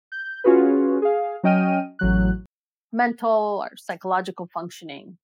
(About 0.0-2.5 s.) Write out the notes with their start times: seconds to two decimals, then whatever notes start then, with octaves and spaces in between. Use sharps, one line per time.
0.12 G6
0.44 C#4 F4 F#4 G#4 B4
1.02 G#4 F5
1.43 F#3 C#4 D#5 G5 F6 D#7
1.99 A1 F#3 F#6